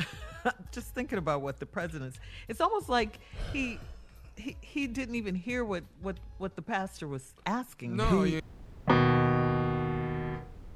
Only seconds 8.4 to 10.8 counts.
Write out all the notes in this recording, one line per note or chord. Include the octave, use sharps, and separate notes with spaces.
D#2 B2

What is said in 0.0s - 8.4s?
Just thinking about what the president's it's almost like he he, he didn't even hear what, what, what the pastor was asking No, him you